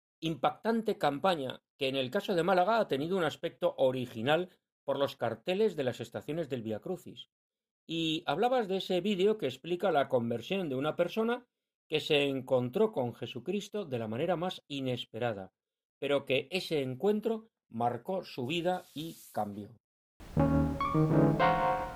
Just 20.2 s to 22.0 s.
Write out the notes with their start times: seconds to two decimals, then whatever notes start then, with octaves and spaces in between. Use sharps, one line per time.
20.37 D#2 C#4
20.81 C#6 D6
20.94 D#3
21.10 D3 E3 G#3 C#4 D#4
21.40 C5 F5 F#5 A#5 C6 C#6